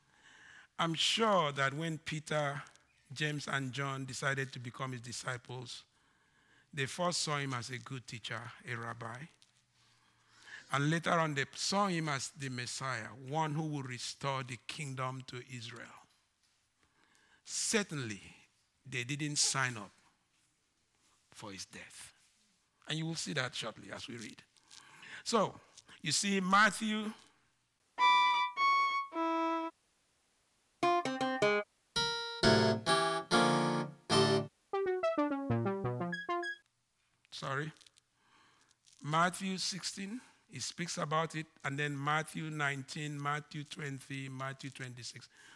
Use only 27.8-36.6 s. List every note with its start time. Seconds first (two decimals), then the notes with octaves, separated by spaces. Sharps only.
27.99 B5 D6
28.58 C#6
29.14 E4
30.83 F4
31.05 C4
31.21 C4
31.42 G#3
31.96 A#4 B5
32.43 C2 A2 F#3 A3 F5 F#5
32.87 E3 C#4 G4
33.31 D3 D#3 F3 A#3 C#4
34.10 A1 D3 G3 D#5 A5 C6
34.73 G4
34.86 F#4
35.03 E5
35.18 D4
35.30 C#4
35.50 A#2
35.65 G3
35.84 B2
36.00 F3
36.12 G#6
36.29 F4
36.43 G#6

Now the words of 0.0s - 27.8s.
I'm sure that when Peter, James, and John decided to become his disciples, they first saw him as a good teacher, a rabbi. And later on, they saw him as the Messiah, one who will restore the kingdom to Israel. Certainly, they didn't sign up for his death. And you will see that shortly as we read. So, you see, Matthew,